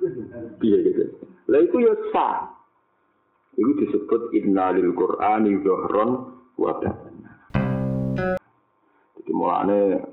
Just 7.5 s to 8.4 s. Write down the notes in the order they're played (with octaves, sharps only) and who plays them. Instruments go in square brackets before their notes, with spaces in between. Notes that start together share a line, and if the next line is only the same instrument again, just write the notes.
[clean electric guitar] C2
F#3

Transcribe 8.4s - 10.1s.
Jadi mulane